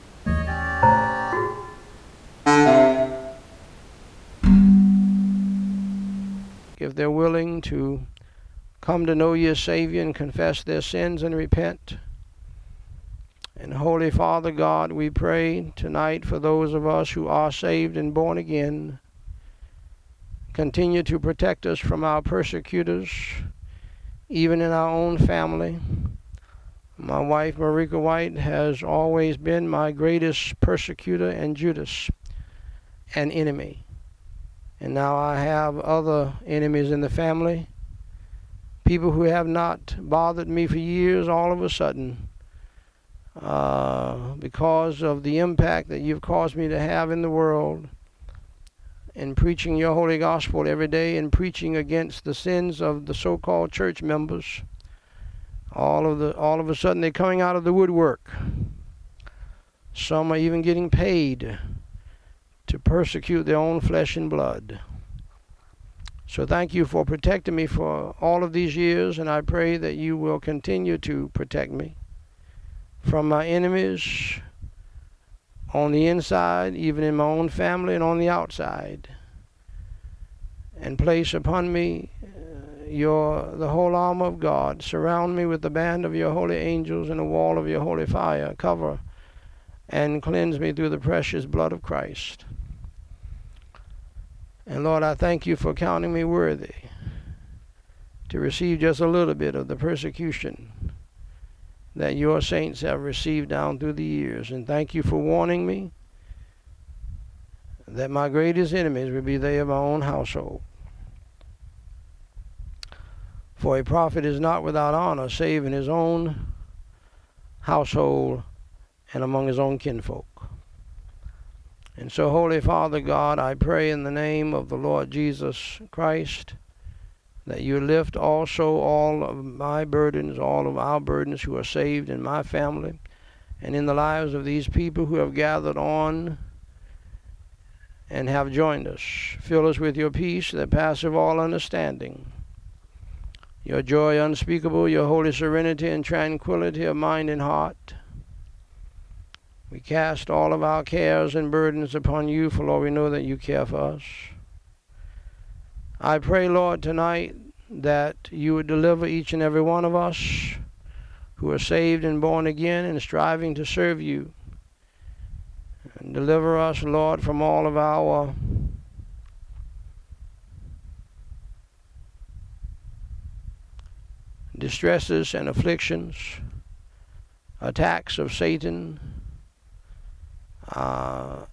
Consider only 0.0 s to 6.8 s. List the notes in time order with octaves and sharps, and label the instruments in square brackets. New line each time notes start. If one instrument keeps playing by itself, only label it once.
[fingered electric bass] D#2 E3 A3 [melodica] C#5 D#5
[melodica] C#4 G4 D5
[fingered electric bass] A2 C3 A3 [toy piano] C5 A#5
[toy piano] F#4 G#4
[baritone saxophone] D3
[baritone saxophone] C3 [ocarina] E5
[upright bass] G3 B3